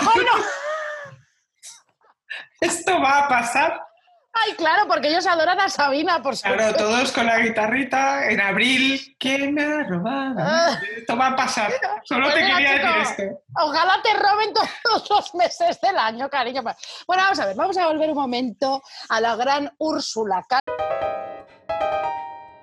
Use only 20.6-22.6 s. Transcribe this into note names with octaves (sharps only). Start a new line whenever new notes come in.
B4 D#5
D#5 G5
C#5 E5
D#5 G5
E5 G#5
D#5 G5
D#5 G5
G5 A#5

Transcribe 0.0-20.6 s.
descojono! Esto va a pasar. Ay, claro, porque ellos adoran a Sabina, por Claro, supuesto. todos con la guitarrita en abril. ¿Quién me ha robado? Ah. Esto va a pasar. Solo Pues te venga, quería chico, decir esto. Ojalá te roben todos los meses del año, cariño. Bueno, vamos a ver, vamos a volver un momento a la gran Úrsula